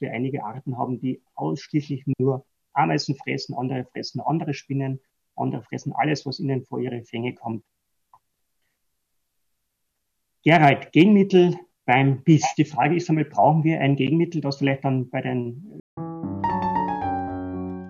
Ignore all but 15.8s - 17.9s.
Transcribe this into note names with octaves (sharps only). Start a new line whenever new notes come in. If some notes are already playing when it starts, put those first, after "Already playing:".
E3
G2
A#5
F#3 A5
A5
D3 A#5
G#5
F#2 G5
F#2
F#3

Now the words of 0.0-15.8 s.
wir einige Arten haben, die ausschließlich nur Ameisen fressen, andere fressen andere Spinnen andere fressen alles, was ihnen vor ihre Fänge kommt. Gerald, Gegenmittel beim Biss. Die Frage ist einmal, brauchen wir ein Gegenmittel, das vielleicht dann bei den